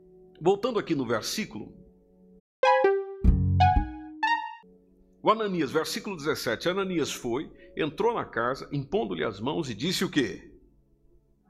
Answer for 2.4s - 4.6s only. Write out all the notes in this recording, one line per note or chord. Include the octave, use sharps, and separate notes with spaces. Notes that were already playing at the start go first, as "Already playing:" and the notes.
C5 G#5 B5
G4
F#2 C#3
F#5 G#5
D#4
A5 A#5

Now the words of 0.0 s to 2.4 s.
voltando aqui no versículo,